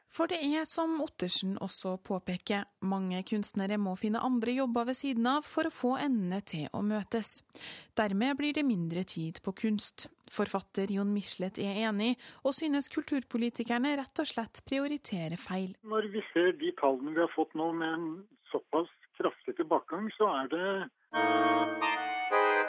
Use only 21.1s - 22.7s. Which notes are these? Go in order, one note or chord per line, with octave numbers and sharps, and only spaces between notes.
A2 A#3 D#4 C#6 G6
D#5 A5 A#5 C6 D6 D#6
F#5
D#4 G#4 B4 C5 G5